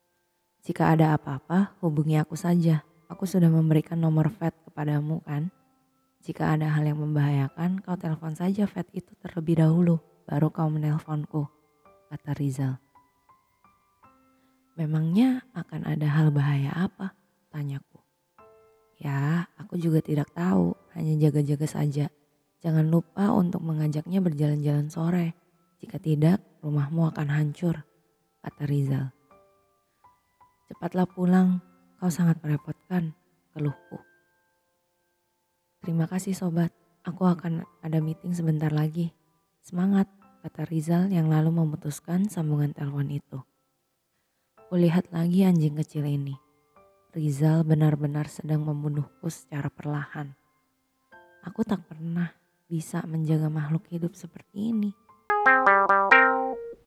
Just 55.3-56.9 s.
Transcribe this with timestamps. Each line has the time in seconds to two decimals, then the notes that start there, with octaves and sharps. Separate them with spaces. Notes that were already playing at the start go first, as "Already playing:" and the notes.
Already playing: G#4
55.46 C4
55.66 G3
55.89 G3
56.11 C4 A#4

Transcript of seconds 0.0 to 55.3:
Jika ada apa-apa, hubungi aku saja, Aku sudah memberikan nomor vet kepadamu kan? Jika ada hal yang membahayakan, kau telepon saja vet itu terlebih dahulu, baru kau menelponku, kata Rizal. Memangnya akan ada hal bahaya apa? Tanyaku. Ya, aku juga tidak tahu, hanya jaga-jaga saja. Jangan lupa untuk mengajaknya berjalan-jalan sore. Jika tidak, rumahmu akan hancur, kata Rizal. Cepatlah pulang, Kau sangat merepotkan, keluhku. Terima kasih sobat, aku akan ada meeting sebentar lagi. Semangat, kata Rizal yang lalu memutuskan sambungan telepon itu. Kulihat lagi anjing kecil ini. Rizal benar-benar sedang membunuhku secara perlahan. Aku tak pernah bisa menjaga makhluk hidup seperti ini.